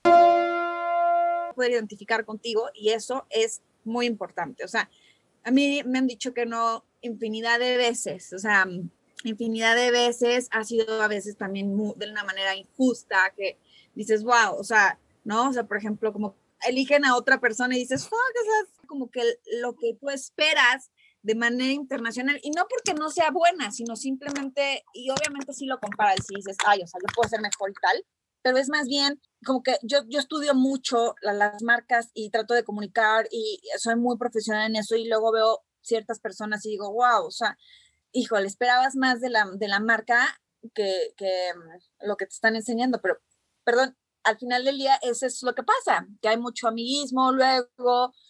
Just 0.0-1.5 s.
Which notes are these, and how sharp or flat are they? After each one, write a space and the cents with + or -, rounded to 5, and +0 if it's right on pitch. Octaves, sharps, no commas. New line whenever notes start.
F4 -25 D5 +0